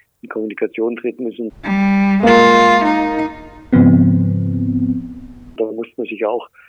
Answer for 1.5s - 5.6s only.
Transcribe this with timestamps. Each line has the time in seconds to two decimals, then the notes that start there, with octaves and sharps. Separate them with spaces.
1.64 G3
2.23 G#3 A#3 F4
2.85 D#4
3.73 G#2 C#3 F3 B3 C4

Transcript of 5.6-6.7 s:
Da muss man sich auch